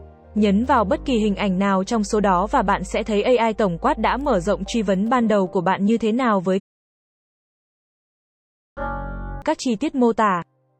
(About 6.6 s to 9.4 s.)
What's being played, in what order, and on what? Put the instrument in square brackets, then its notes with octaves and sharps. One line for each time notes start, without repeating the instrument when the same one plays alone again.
[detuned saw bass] F#1 [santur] C#4 D4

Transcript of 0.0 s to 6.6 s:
Nhấn vào bất kỳ hình ảnh nào trong số đó và bạn sẽ thấy AI tổng quát đã mở rộng truy vấn ban đầu của bạn như thế nào với